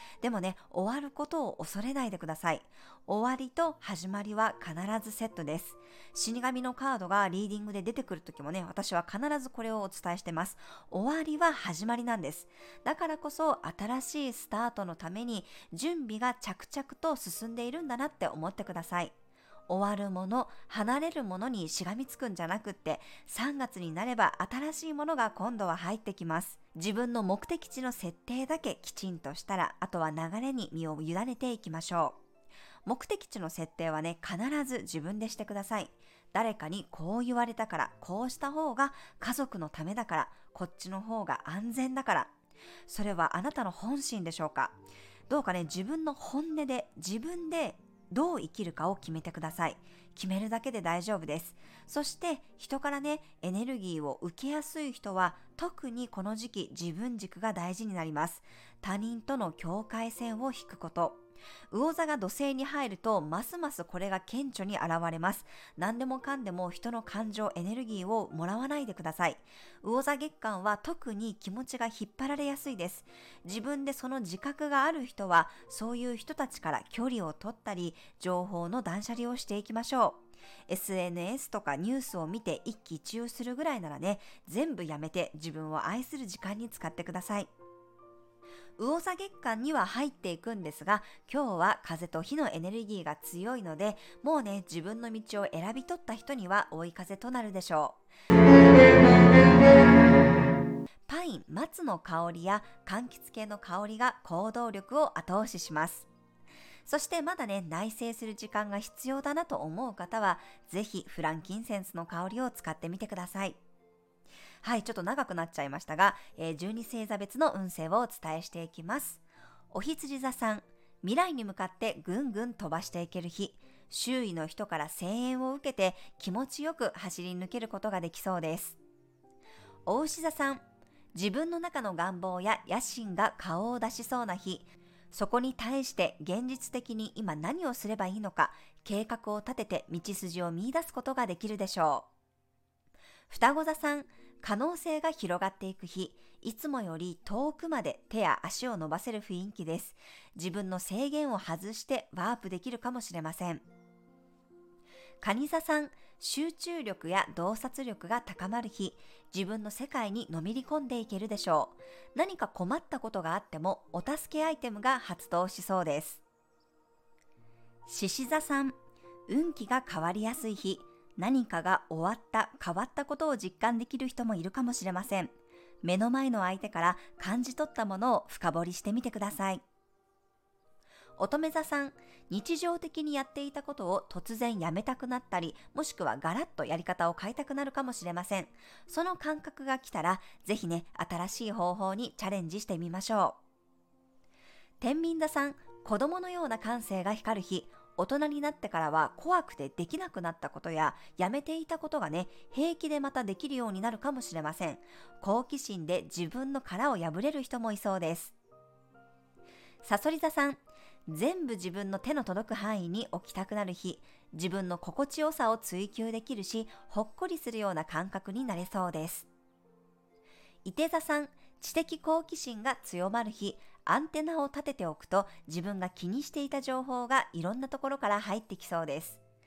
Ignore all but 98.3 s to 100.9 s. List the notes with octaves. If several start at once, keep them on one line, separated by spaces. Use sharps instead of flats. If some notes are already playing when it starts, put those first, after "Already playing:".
Already playing: E2 C#3 F3 A3
C#4
C4
B3
E2 C#3 F3 A#3 C4
C#4